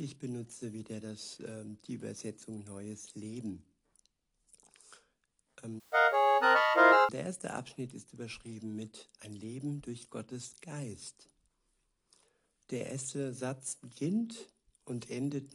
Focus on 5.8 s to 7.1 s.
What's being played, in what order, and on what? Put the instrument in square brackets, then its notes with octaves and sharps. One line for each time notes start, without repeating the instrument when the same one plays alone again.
[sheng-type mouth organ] A#4 D#5 F5 F#5
G#4 C#5
C4 A#4 A5 A#5 D#6 F#6
D#5 A5 B5 C#6 F6
E4 F4 A#4 C5 D#5 F5
G#4 C5 E6 F6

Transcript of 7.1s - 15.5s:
der erste Abschnitt ist überschrieben mit Ein Leben durch Gottes Geist. Der erste Satz beginnt und endet